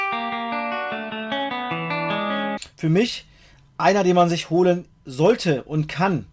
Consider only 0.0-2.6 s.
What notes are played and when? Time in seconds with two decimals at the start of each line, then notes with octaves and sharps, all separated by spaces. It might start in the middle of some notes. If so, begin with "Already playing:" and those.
Already playing: G4
0.12 A#3
0.32 A#3
0.52 D4
0.72 F#4
0.92 A3
1.12 A3
1.32 C#4
1.51 B3
1.71 E3
1.90 D4
2.10 G#3
2.30 C#4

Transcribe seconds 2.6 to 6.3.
für mich einer, den man sich holen sollte und kann.